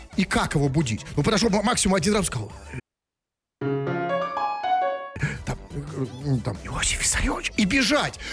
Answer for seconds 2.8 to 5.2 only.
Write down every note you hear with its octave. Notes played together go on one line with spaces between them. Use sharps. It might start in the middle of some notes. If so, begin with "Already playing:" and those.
C#3
F3
C#5
D6
G#5
F#5
C#5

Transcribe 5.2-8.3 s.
там, э, там, Иосиф Виссарионович, и бежать.